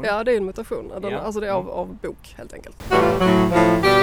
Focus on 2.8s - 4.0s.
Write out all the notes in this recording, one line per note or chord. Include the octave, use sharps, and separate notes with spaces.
A2 E3 G3 F#4
F4
A2 F#3
A2 F3
B2 G3 G4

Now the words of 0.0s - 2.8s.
Ja, det är en mutation. Den, Ja. Alltså det är av, av bok helt enkelt.